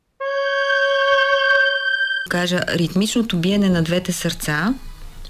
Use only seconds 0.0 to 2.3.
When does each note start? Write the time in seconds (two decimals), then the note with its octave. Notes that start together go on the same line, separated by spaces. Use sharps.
0.21 C#5 G6